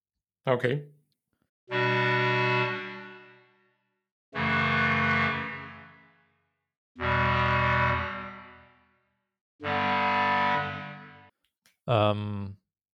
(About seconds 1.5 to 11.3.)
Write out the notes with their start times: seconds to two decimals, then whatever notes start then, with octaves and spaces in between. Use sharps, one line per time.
1.70 B2 G3 D4 F#4
4.34 F#2 C#3 E3 A3
6.98 E2 B2 G3
9.62 G2 D3 G3 B3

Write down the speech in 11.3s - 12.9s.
Ähm,